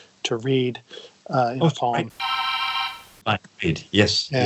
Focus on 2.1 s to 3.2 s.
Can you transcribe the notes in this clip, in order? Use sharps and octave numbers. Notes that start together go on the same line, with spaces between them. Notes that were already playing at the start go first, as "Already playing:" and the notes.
G5 A#5 C6 E6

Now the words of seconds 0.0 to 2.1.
to read uh, in oh, a poem.